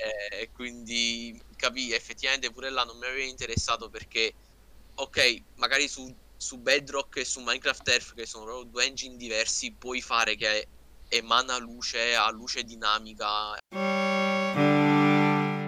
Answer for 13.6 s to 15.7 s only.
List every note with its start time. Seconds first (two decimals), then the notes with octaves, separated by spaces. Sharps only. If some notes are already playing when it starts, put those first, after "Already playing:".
13.74 G3 C#5
14.55 D3 G3 D4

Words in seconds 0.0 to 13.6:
E quindi, capì, effettivamente pure là non mi aveva interessato perché, ok, magari su, su Bedrock e su Minecraft Earth, che sono due engine diversi, puoi fare che emana luce, ha luce dinamica,